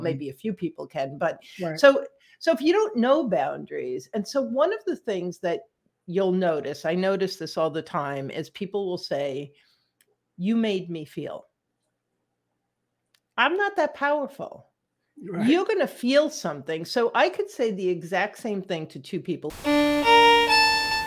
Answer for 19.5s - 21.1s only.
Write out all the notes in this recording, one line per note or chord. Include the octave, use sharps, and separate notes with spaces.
D4
A#4
A5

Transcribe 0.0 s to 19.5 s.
maybe a few people can, but right. so so if you don't know boundaries, and so one of the things that you'll notice, I notice this all the time, is people will say, "You made me feel." I'm not that powerful. Right. You're going to feel something. So I could say the exact same thing to two people.